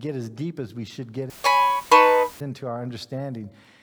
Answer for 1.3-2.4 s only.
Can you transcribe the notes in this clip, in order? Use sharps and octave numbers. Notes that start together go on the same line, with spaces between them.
C#5 G#5 B5
D#4 B4 A5 C#6